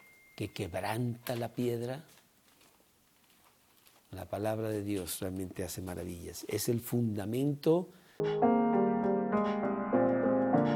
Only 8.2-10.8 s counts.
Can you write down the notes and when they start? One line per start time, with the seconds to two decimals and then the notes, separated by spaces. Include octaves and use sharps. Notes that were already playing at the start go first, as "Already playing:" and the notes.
Already playing: D#3 G#3
8.42 A#3 C4
8.73 G3
9.03 G3
9.32 G#3
9.63 C2
9.93 A#2 C4
10.23 G#3 C4
10.53 D3 A#3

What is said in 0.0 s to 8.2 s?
que quebranta la piedra? La palabra de Dios realmente hace maravillas. Es el fundamento